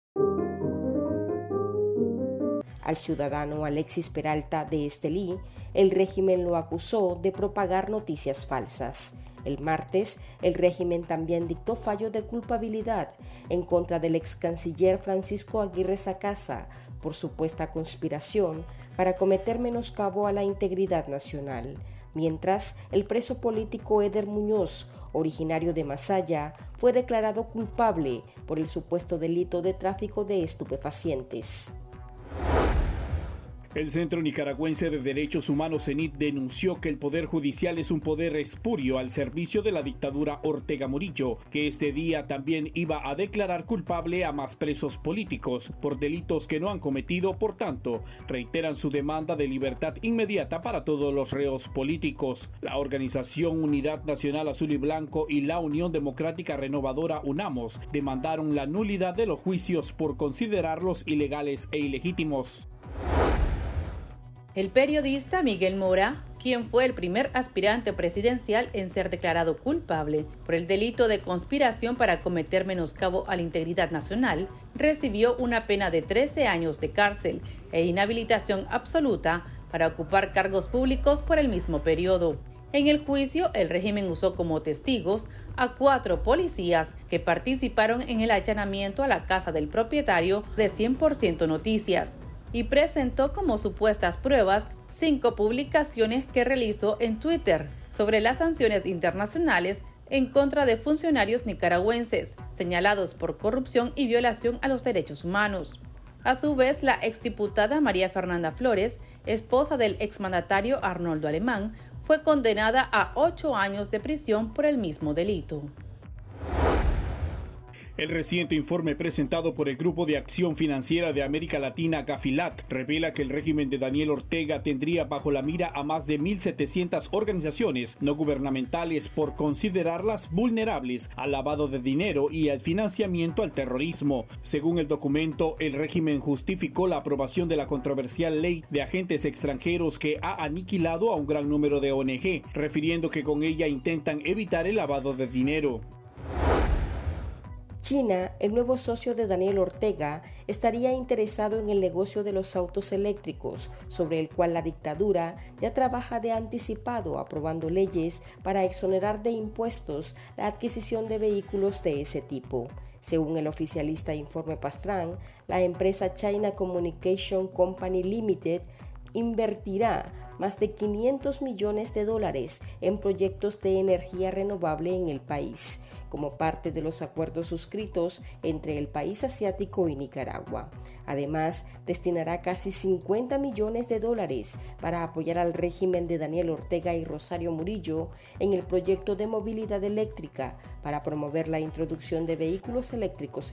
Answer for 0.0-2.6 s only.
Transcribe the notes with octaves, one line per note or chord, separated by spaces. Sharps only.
F2 D#3 G3 G4
F4
F2 D#3 G3 D#4
D#4
C4
D4
G#2 F3 G#3 D#4
F4
G#2 F3 G#3 G4
G#4
G2 D#3 G3 A#3
C4
A#2 G#3 D4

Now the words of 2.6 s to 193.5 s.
Al ciudadano Alexis Peralta de Estelí, el régimen lo acusó de propagar noticias falsas. El martes, el régimen también dictó fallo de culpabilidad en contra del ex canciller Francisco Aguirre Sacasa por supuesta conspiración para cometer menoscabo a la integridad nacional, mientras el preso político Eder Muñoz, originario de Masaya, fue declarado culpable por el supuesto delito de tráfico de estupefacientes. El Centro Nicaragüense de Derechos Humanos CENIT denunció que el Poder Judicial es un poder espurio al servicio de la dictadura Ortega Murillo, que este día también iba a declarar culpable a más presos políticos por delitos que no han cometido, por tanto, reiteran su demanda de libertad inmediata para todos los reos políticos. La organización Unidad Nacional Azul y Blanco y la Unión Democrática Renovadora UNAMOS demandaron la nulidad de los juicios por considerarlos ilegales e ilegítimos. El periodista Miguel Mora, quien fue el primer aspirante presidencial en ser declarado culpable por el delito de conspiración para cometer menoscabo a la integridad nacional, recibió una pena de 13 años de cárcel e inhabilitación absoluta para ocupar cargos públicos por el mismo periodo. En el juicio, el régimen usó como testigos a cuatro policías que participaron en el allanamiento a la casa del propietario de 100% Noticias y presentó como supuestas pruebas cinco publicaciones que realizó en Twitter sobre las sanciones internacionales en contra de funcionarios nicaragüenses señalados por corrupción y violación a los derechos humanos. A su vez, la exdiputada María Fernanda Flores, esposa del exmandatario Arnoldo Alemán, fue condenada a ocho años de prisión por el mismo delito. El reciente informe presentado por el Grupo de Acción Financiera de América Latina, Gafilat, revela que el régimen de Daniel Ortega tendría bajo la mira a más de 1.700 organizaciones no gubernamentales por considerarlas vulnerables al lavado de dinero y al financiamiento al terrorismo. Según el documento, el régimen justificó la aprobación de la controversial ley de agentes extranjeros que ha aniquilado a un gran número de ONG, refiriendo que con ella intentan evitar el lavado de dinero. China, el nuevo socio de Daniel Ortega, estaría interesado en el negocio de los autos eléctricos, sobre el cual la dictadura ya trabaja de anticipado aprobando leyes para exonerar de impuestos la adquisición de vehículos de ese tipo. Según el oficialista Informe Pastrán, la empresa China Communication Company Limited invertirá más de 500 millones de dólares en proyectos de energía renovable en el país, como parte de los acuerdos suscritos entre el país asiático y Nicaragua. Además, destinará casi 50 millones de dólares para apoyar al régimen de Daniel Ortega y Rosario Murillo en el proyecto de movilidad eléctrica para promover la introducción de vehículos eléctricos